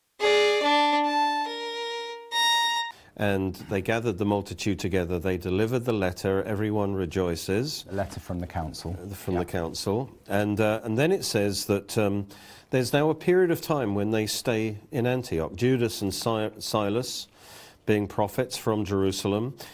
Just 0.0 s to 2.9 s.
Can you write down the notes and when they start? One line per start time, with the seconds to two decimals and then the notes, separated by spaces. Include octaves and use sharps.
0.20 G#4 D5
0.63 D4
1.05 A5
1.47 A#4
2.32 A#5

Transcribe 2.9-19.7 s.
and they gathered the multitude together. They delivered the letter. Everyone rejoices A letter from the council. from Yeah. the council. And, uh, and then it says that um, there's now a period of time when they stay in Antioch. Judas and Si- Silas, being prophets from Jerusalem,